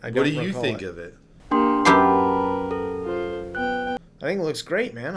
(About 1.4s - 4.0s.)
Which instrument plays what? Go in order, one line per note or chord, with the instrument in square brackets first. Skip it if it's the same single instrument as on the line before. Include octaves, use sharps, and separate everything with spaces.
[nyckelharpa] A#3 G4 [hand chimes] D4 G5 C6
[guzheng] F#2 G4 C6 [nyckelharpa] A#4 B4 [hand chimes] A5 B5
[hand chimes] A4
[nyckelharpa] F4 C5
[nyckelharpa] B3 G5 [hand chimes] F#6